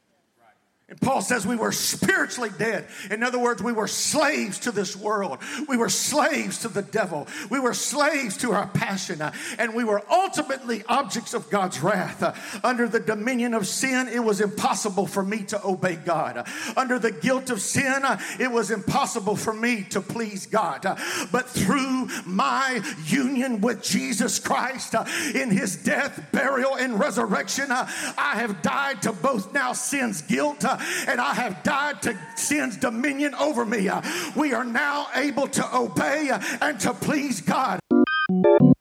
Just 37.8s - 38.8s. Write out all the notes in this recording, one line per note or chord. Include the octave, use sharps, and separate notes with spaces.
B3 D4 F4
D#6 G6
F#3
F4 G#4 D5 A5
D3 F#3 B3 C4